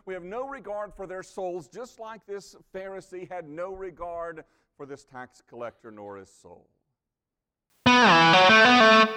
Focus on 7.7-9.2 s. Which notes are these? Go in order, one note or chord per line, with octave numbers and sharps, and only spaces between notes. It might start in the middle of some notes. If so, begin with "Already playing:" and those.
B3
E3
F#3
A3
B3
A3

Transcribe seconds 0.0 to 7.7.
We have no regard for their souls, just like this Pharisee had no regard for this tax collector nor his soul.